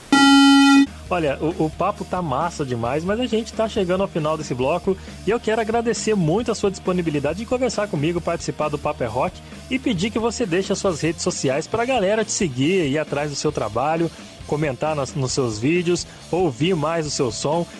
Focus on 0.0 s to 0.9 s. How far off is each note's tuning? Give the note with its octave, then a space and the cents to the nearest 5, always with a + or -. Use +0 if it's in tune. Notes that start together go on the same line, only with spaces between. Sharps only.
C#4 +0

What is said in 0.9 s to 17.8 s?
Olha, o, o, papo tá massa demais, mas a gente tá chegando ao final desse bloco e eu quero agradecer muito a sua disponibilidade de conversar comigo, participar do Papo é Rock e pedir que você deixe as suas redes sociais pra galera te seguir, ir atrás do seu trabalho, comentar nos, nos seus vídeos, ouvir mais o seu som.